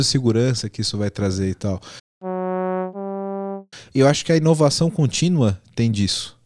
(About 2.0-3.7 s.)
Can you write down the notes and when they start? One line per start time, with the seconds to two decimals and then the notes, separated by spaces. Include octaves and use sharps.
2.24 F#3
2.95 G3